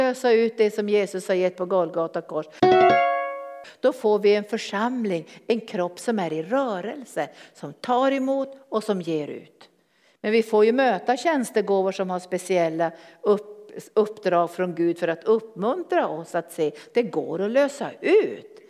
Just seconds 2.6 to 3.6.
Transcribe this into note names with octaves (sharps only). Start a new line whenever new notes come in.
F#4
E5
F5
C#5